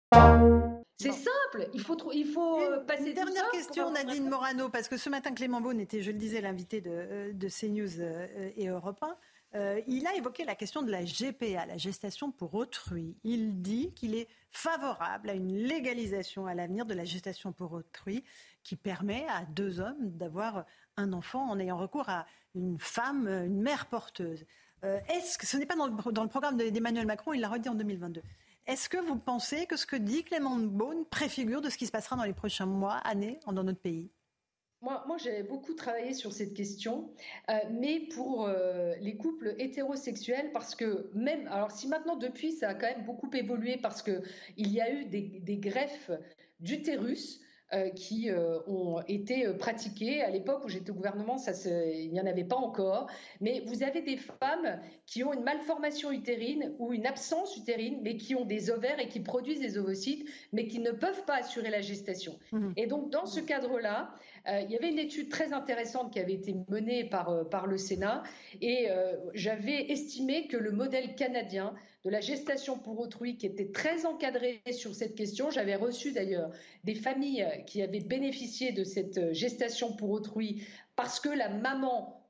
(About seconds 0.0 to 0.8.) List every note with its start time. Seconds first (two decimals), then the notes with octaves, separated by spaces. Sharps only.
0.12 D#2 A#3